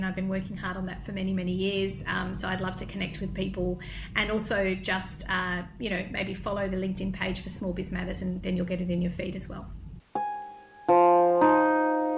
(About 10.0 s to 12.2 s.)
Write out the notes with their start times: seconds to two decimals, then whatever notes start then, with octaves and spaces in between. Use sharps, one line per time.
10.15 G#5
10.89 F3
11.41 D#4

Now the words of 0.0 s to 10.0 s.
I've been working hard on that for many many years. Um, so I'd love to connect with people and also just uh, you know maybe follow the LinkedIn page for Small Biz Matters, and then you'll get it in your feed as well.